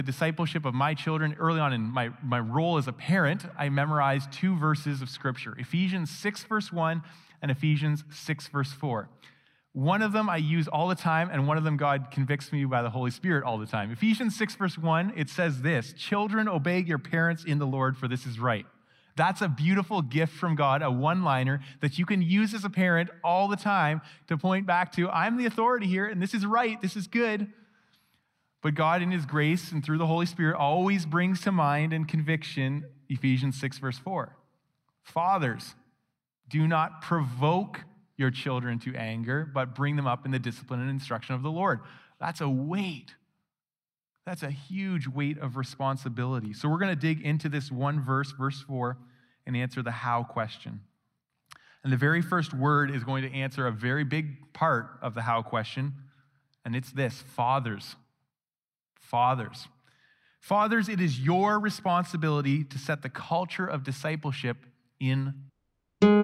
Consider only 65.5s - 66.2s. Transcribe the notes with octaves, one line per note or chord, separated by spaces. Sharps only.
G#3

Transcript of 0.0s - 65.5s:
discipleship of my children, early on in my, my role as a parent, I memorized two verses of Scripture Ephesians 6, verse 1, and Ephesians 6, verse 4. One of them I use all the time, and one of them God convicts me by the Holy Spirit all the time. Ephesians 6, verse 1, it says this Children, obey your parents in the Lord, for this is right. That's a beautiful gift from God, a one liner that you can use as a parent all the time to point back to, I'm the authority here, and this is right, this is good. But God, in His grace and through the Holy Spirit, always brings to mind and conviction Ephesians 6, verse 4. Fathers, do not provoke your children to anger, but bring them up in the discipline and instruction of the Lord. That's a weight. That's a huge weight of responsibility. So we're going to dig into this one verse, verse 4, and answer the how question. And the very first word is going to answer a very big part of the how question, and it's this fathers. Fathers. Fathers, it is your responsibility to set the culture of discipleship in